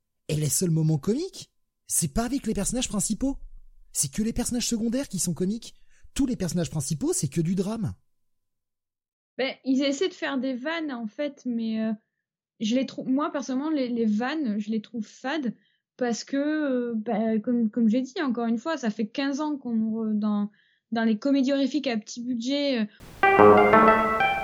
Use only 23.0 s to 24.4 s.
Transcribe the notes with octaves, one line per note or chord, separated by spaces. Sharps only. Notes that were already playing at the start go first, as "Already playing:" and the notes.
G4
G#2
F5
A3
E5
G5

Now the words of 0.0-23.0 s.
et les seuls moments comiques, c'est pas avec les personnages principaux. C'est que les personnages secondaires qui sont comiques. Tous les personnages principaux, c'est que du drame. Ben, ils essaient de faire des vannes en fait, mais euh, je les trouve, moi personnellement, les, vannes, je les trouve fades parce que, euh, bah, comme, comme j'ai dit encore une fois, ça fait 15 ans qu'on dans dans les comédies horrifiques à petit budget, euh,